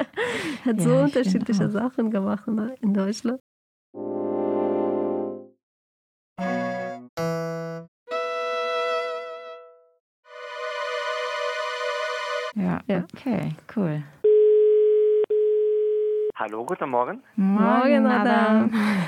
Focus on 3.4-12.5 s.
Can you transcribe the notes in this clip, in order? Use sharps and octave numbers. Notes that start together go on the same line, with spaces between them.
A2 G#3 C4 D4 F4 G4
B2 F#3 B3 F#4 C#5 F5
E3
B4 E5
B4 D5 D#5 C6 F#6